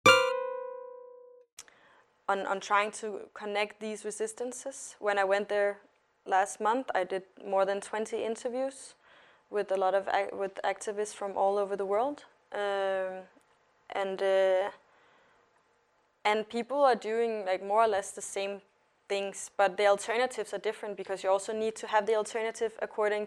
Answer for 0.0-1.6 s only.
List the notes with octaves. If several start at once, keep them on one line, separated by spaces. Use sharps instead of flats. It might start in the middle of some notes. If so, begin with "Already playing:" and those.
B4 C5 D6 F6